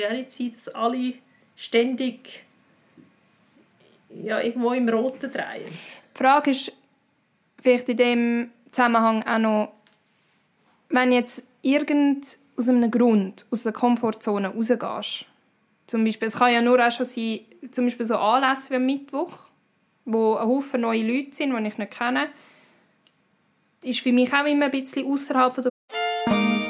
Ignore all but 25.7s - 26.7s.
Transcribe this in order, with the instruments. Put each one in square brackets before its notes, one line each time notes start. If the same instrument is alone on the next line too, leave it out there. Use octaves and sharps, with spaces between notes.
[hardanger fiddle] A4 F5
[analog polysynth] G#3 A#3 [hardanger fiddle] D#4 D6